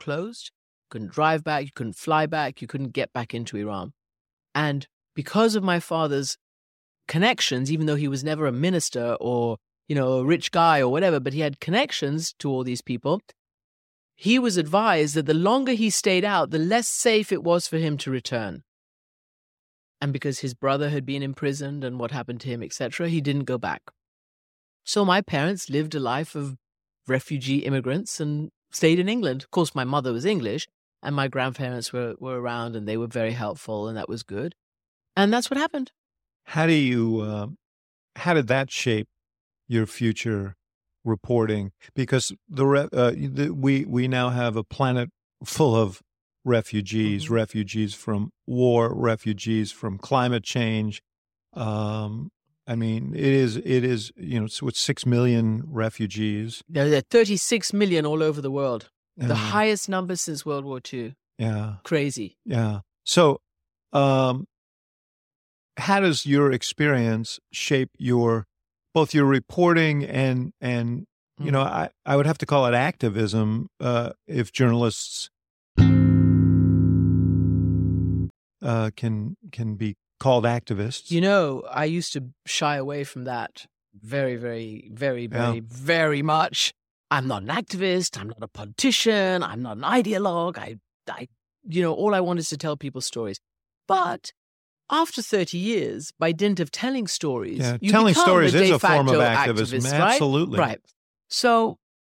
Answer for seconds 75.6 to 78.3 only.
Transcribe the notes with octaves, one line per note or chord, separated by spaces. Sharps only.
D2 G#2 E3 C4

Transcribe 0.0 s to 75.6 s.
closed. You couldn't drive back, you couldn't fly back, you couldn't get back into Iran. And because of my father's connections, even though he was never a minister or, you know, a rich guy or whatever, but he had connections to all these people, he was advised that the longer he stayed out, the less safe it was for him to return. And because his brother had been imprisoned and what happened to him, etc., he didn't go back. So my parents lived a life of refugee immigrants and stayed in England. Of course, my mother was English and my grandparents were, were around and they were very helpful and that was good. And that's what happened. How do you, uh, how did that shape your future reporting? Because the, uh, the we we now have a planet full of refugees, Mhm. refugees from war, refugees from climate change. Um, I mean, it is, it is, you know, it's with six million refugees. There there are 36 million all over the world, the Uh, highest number since World War II. Yeah. Crazy. Yeah. So, um, how does your experience shape your both your reporting and and you know I, I would have to call it activism uh, if journalists